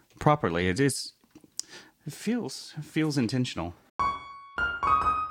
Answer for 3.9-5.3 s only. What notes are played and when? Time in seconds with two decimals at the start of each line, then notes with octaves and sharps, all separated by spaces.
3.99 C#6
4.58 F6
4.83 C#6
4.87 D#6
5.02 D#6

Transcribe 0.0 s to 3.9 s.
properly. It is. It feels it feels intentional.